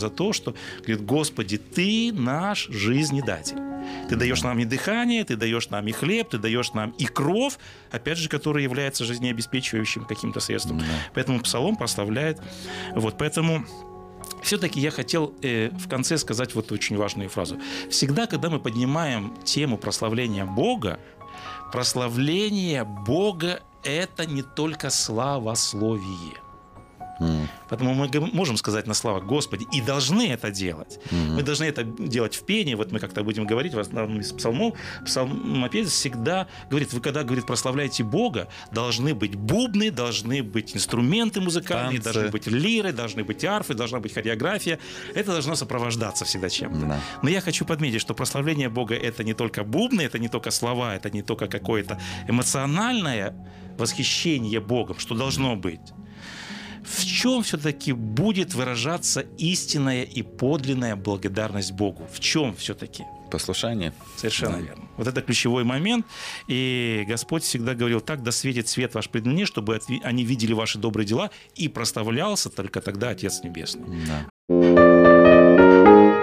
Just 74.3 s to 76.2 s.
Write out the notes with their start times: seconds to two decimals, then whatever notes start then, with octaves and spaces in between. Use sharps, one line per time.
74.50 F2
74.77 D5
75.05 D5
75.25 D#5
75.32 D5
75.57 F#2 A#4
75.86 G#2 G#4